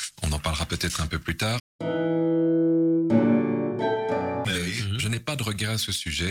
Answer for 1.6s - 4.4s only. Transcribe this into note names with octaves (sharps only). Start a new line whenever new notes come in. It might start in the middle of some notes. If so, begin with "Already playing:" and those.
E3 D#4
A#2 D3 F#3 G3
A4 E5 G5
F#2 B2 D5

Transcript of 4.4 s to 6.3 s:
Mais Mais oui. je n'ai pas de regret à ce sujet.